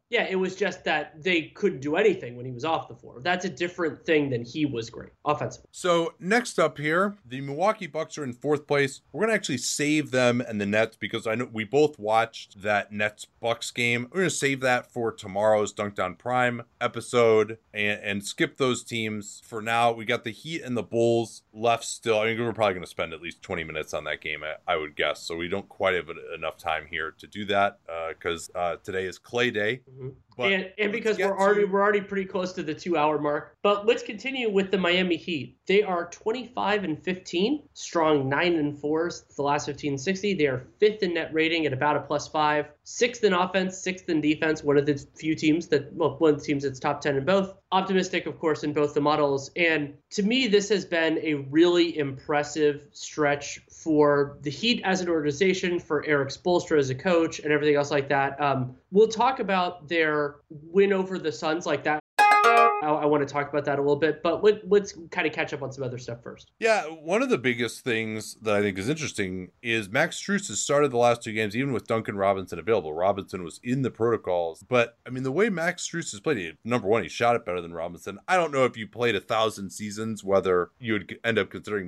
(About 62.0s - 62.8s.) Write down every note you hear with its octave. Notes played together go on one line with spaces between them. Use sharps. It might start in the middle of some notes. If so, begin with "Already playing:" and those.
G#4 G#5
G#5
A#3 F5
D#5